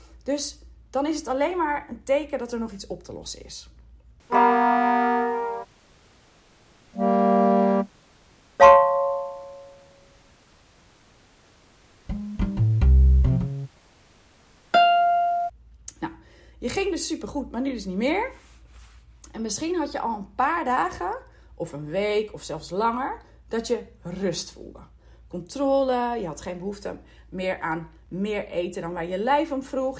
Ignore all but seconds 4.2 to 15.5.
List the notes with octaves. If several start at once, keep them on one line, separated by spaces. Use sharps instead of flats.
G3 A#3 B3 A#4 F5
G3 A#3
C#5 F5 A5 C6 C#6
G#3
G3 D#4
A2
C2
C3 F3
C#3
F5